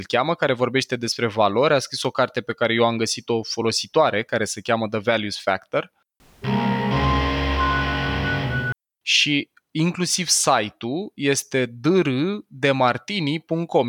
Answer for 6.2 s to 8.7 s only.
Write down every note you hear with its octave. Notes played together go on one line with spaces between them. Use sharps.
C2 G#3 A#3
C#2 C#3 A#3 C#4 C6
C#2
F#6
D2 G2
B2